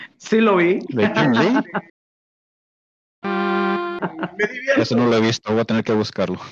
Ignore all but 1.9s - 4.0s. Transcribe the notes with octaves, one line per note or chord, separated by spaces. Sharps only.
G3 F4